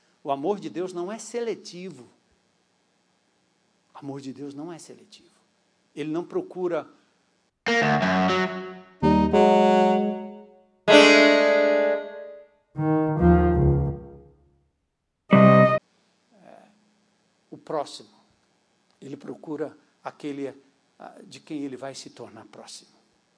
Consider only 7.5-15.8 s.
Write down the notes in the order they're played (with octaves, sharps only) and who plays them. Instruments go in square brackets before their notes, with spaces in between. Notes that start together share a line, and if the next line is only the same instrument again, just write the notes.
[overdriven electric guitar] A#3
D2
F#2
F#3
[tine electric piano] D#2 G3 [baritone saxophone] D#4
[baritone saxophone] F#3 [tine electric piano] G#3
[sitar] G#3 A3 D4
[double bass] D#3
D#2 F3
C#2
[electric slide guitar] C3 G3 [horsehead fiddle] D#5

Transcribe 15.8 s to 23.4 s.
é, o próximo. Ele procura aquele ah, de quem ele vai se tornar próximo.